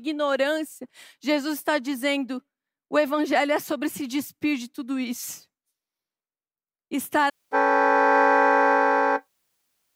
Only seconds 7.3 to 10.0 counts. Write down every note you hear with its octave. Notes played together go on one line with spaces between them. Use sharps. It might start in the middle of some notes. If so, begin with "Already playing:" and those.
C#4 A4 B4 G5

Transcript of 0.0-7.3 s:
ignorância. Jesus está dizendo: o Evangelho é sobre se despir de tudo isso. Estar